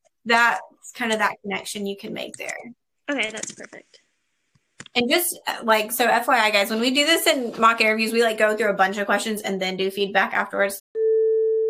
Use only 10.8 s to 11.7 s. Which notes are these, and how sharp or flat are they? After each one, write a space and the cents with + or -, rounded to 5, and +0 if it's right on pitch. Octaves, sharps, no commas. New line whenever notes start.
A4 +10